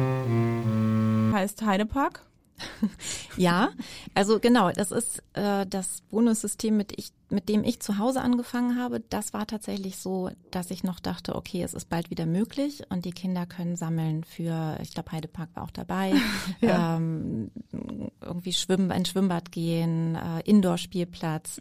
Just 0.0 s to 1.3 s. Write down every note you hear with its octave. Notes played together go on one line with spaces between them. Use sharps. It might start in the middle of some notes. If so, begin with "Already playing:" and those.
Already playing: C3
A#2
A2